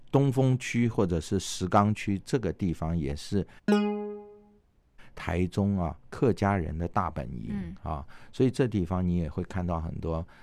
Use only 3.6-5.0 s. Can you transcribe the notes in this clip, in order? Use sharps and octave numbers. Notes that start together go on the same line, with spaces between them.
G#3 G#4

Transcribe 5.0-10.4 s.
台中啊客家人的大本营啊，所以这地方你也会看到很多